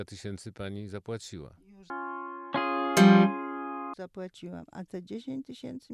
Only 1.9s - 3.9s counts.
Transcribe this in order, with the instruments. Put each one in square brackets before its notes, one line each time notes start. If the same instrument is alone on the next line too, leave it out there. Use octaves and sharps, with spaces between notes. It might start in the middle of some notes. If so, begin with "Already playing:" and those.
Already playing: [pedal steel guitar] C#4 F4
C#4 F4 G#4
[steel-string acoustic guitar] F3 G3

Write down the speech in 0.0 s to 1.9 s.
tysięcy pani zapłaciła. już